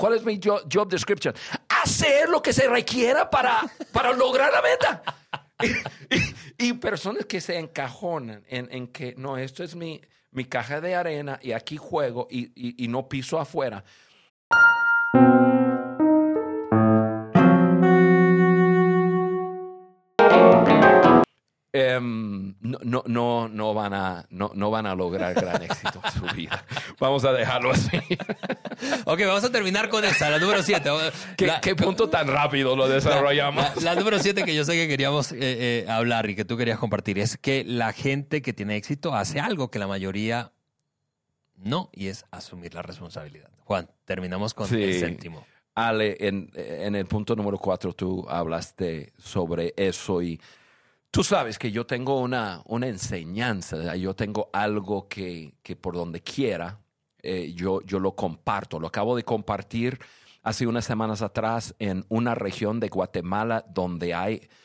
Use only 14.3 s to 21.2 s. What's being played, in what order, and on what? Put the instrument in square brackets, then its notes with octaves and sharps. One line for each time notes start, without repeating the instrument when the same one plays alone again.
[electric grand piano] A#5 F6
B2 C4
D#4
A4
A2
[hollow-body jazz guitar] F3 F#3 C4
[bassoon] F#4
[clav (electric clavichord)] G#3 A#3 A#4 G5
F3 F#3 A3 A#3 C#4
A#1
F#2 D#3 A3
F#3 G#4 C5 G5
B1 E2 B3 E4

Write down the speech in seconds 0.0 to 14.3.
¿Cuál es mi job, description? Hacer lo que se requiera para, para lograr la meta. Y, personas que se encajonan en, que no, esto es mi, mi caja de arena y aquí juego y, y no piso afuera.